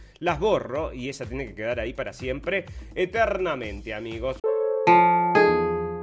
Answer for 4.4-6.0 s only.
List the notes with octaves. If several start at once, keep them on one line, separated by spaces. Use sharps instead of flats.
A4 C5 C#5
F3
D#4 G#4 A4 D#5
E2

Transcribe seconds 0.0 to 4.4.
las borro y esa tiene que quedar ahí para siempre, eternamente, amigos.